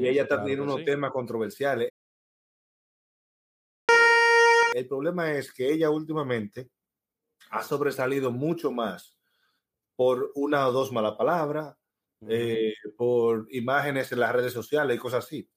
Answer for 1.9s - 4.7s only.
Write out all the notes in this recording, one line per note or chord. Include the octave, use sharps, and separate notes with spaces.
A#4